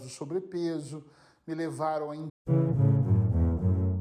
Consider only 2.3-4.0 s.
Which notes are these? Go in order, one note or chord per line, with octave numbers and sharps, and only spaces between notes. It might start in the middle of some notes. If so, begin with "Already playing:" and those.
C#3 E3
A2 C#3
F#2 A2
E2 G#2
F#2 A2